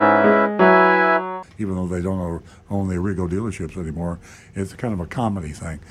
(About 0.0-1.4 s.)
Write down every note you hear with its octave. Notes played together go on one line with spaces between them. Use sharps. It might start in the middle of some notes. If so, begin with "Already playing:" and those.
Already playing: G#2 C#4 E4 B4 E5
G#3
F#3 E4 B4 E5 G#5